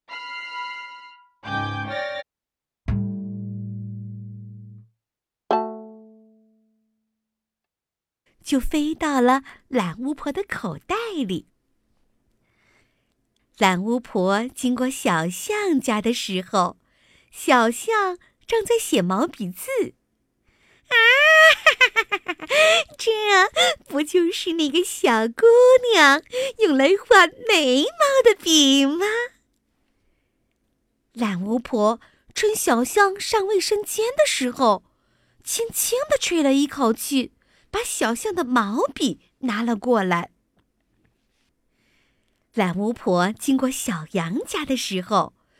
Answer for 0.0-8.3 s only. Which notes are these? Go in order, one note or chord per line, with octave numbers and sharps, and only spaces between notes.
B5 F6 C7
C#2 G#2 G5 G#5 D6 G6
C#5 D5 G5 F6 A6 A#6
A2 G3
A3 F#4 A5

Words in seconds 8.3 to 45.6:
就飞到了懒巫婆的口袋里。懒巫婆经过小象家的时候，小象。正在写毛笔字，啊，这不就是那个小姑娘用来画眉毛的笔吗？懒巫婆趁小象上卫生间的时候，轻轻地吹了一口气，把小象的毛笔拿了过来。懒巫婆经过小羊家的时候。